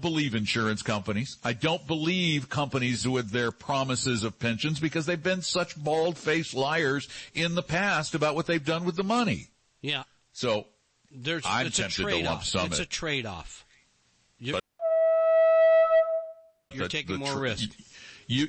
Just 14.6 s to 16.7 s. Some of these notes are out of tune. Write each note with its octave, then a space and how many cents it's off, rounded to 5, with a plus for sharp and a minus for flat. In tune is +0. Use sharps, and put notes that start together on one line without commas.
E5 -20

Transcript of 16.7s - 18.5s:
you're the- taking the more tr- risk. You